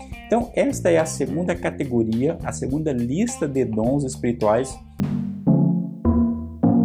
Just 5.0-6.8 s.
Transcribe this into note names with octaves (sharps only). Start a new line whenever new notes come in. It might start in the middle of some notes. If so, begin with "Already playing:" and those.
Already playing: G2 D3 G3 A#3
D3 F3 A3 C#4
E2 E3 A#3 E4
A2 F3 A#3 C#4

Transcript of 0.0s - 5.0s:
Então, esta é a segunda categoria, a segunda lista de dons espirituais